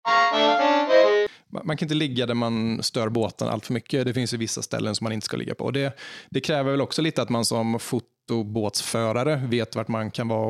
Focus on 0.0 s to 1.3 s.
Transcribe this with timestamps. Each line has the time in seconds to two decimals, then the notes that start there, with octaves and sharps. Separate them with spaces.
0.07 F5 A#5 C#6
0.33 A3 D4 E5
0.48 F5
0.59 C#4 D4
0.89 E4 C5 D#5
1.03 G#3